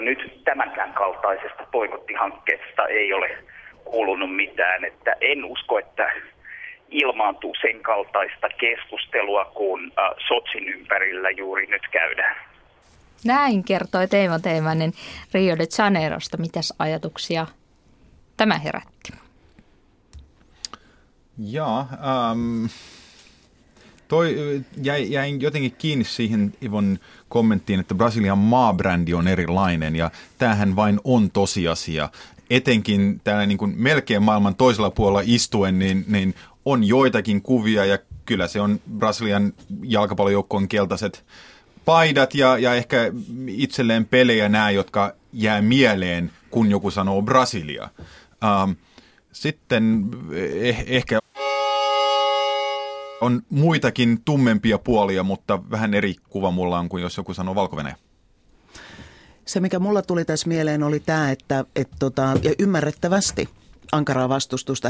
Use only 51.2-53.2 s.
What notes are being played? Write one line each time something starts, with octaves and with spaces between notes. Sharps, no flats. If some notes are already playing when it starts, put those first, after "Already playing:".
G#4 C#5